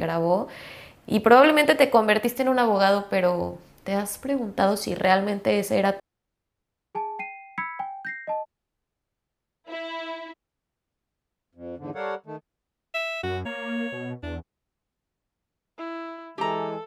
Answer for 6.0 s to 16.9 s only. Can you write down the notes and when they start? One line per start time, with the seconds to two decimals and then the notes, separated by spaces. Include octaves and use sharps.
6.95 G#4 G#5 A5
7.19 G5 C7 D#7
7.58 B5 E6 G#6 B6 C#7
7.79 G5 G#5
8.05 G6 A#6 C7
8.27 D#5 A5
9.69 E4
11.55 F2
11.78 E2 G#2 D3
11.95 G3 A4 A#4 C#5 F5 F#5
12.26 D#3 A3
12.94 E5
13.23 F#2 F#4
13.45 A#3 C#5
13.92 B2
14.23 E2 D4
15.78 E4
16.38 E3 G#3 G4 A4 A#5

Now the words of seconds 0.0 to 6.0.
grabó y probablemente te convertiste en un abogado, pero ¿te has preguntado si realmente ese era